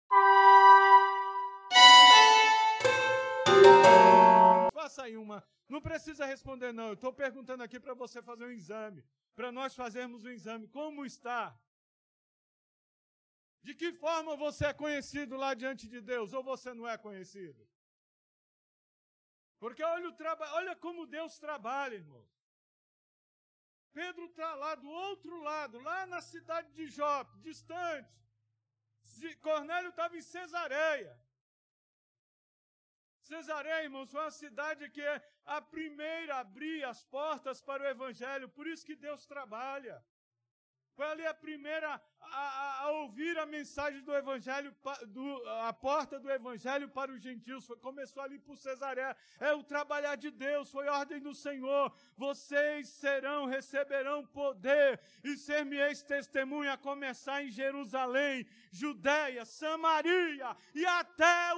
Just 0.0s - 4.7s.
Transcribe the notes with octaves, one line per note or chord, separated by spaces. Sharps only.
G4 B5
F#5 B5
A4
A4 C5
F3 C4 F#4 G4
C4 A#5
F#3 A3 A#3